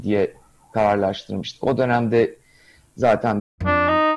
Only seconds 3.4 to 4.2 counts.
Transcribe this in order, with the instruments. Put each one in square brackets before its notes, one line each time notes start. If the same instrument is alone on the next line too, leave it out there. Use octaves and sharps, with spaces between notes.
[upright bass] F#2
[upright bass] F2 [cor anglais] D4
[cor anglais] D#4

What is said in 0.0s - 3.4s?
diye kararlaştırmıştık. O dönemde zaten